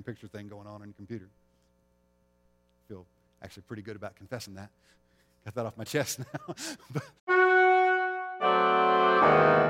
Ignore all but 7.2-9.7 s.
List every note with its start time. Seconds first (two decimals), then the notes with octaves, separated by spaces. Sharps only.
7.28 F#4
8.41 F#3 A3 C4 D5 F#5
9.21 D#2 G#2 B2 D#3 E3